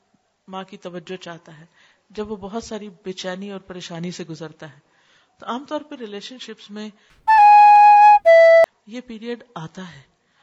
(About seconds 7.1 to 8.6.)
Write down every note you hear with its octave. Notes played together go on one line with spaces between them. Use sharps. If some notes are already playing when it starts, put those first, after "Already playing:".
A5
G#5
E5